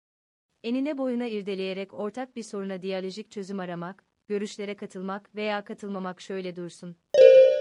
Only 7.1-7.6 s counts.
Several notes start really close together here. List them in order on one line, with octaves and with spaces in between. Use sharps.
D5 C5 A#4